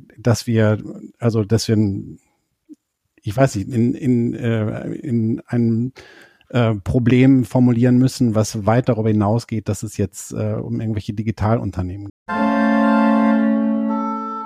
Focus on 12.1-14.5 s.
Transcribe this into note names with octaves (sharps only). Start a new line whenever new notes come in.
A3 C#4 C5 F5 A5
A4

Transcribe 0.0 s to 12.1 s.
dass wir, also, dass wir, ich weiß nicht, in, in, äh, in einem äh, Problem formulieren müssen, was weit darüber hinausgeht, dass es jetzt äh, um irgendwelche Digitalunternehmen